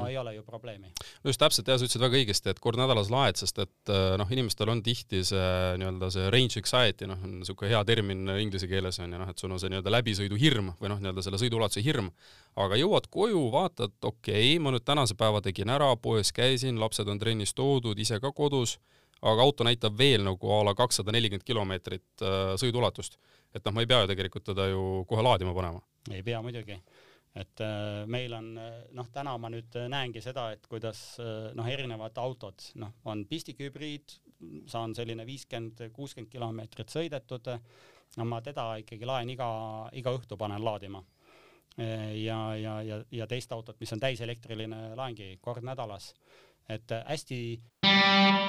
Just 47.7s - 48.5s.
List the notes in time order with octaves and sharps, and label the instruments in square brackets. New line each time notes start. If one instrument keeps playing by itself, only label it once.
[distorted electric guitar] G3